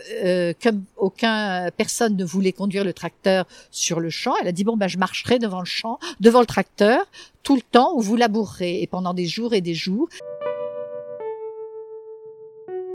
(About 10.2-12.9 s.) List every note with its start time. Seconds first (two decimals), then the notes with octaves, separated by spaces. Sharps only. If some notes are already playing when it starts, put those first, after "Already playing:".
Already playing: B4 D5
10.41 D5
10.46 B4
11.20 A4
12.68 F#4